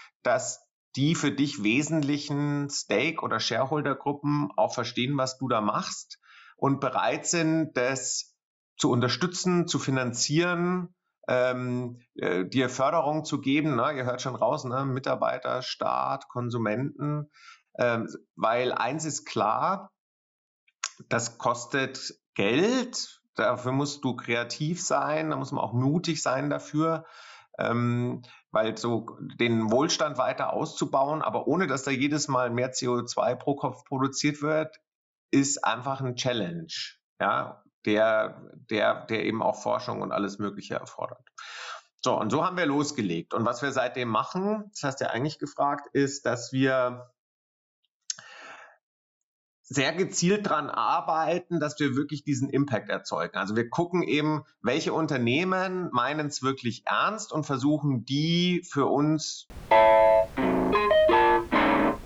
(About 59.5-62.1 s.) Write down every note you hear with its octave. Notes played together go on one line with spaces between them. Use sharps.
C#5 E5 A5
C3 F#3
G#4 C6
D#5
F4 A#4 A5
A#2 D3 D#3 G#3 C#4 C6